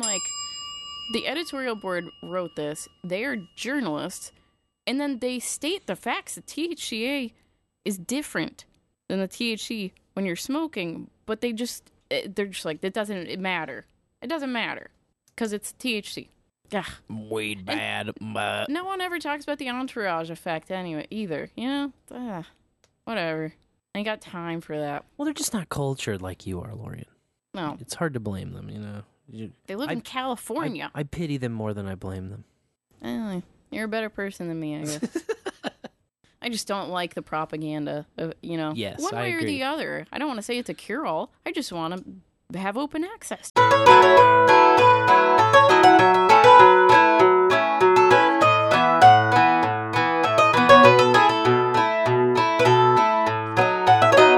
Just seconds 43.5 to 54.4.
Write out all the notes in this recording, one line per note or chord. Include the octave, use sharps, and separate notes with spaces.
A2 B4
C#5
F#3 A3 E4 B4
C#5
A2 B4
F#3 A3 E4
A2 B4
F#3 A3 E4
A2 A4
C#5
F#3 A3 E4 D#5
F#5
F#3 E5
E5
A3 C#4 E4 A4
B4
F#3
A3 C#4 E4
F#3
A3 C#4 E4
F#3
A4
A3 C#4 E4 B4
A2 D#5
E3 B3 E5
A2 F#5
E3 B3
A2
E3 B3
A2 E5
D#5
E3 B3 B4
C#5
B2 B4
A4
A3 E4 G#4
A4
B2
A3 E4
B2
A3 E4
B4
B2 A4
A3 E4
A2
F#3 B3 D#4
A2 F#5
E5
C#5
F#3 B3 D#4 D#5